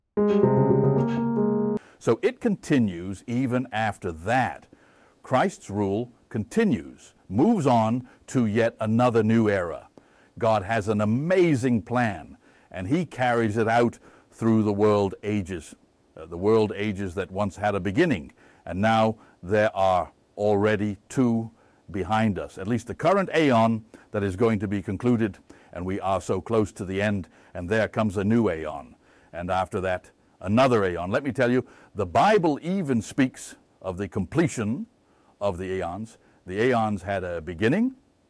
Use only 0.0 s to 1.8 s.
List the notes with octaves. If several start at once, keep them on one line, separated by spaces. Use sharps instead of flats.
G#3
G3
C3
C#3
C3
C#3
A#3
A#3
G#3